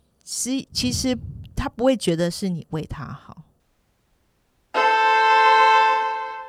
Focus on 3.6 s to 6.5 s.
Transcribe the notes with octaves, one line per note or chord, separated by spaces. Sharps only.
A4 C5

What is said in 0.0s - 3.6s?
其其实他不会觉得是你为他好，